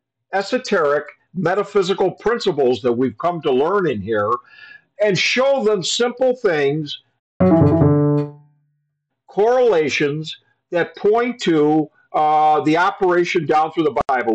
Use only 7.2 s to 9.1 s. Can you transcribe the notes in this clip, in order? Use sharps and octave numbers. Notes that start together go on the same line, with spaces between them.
F#3
E3
D3
E3
D3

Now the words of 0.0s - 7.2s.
esoteric metaphysical principles that we've come to learn in here and show them simple things,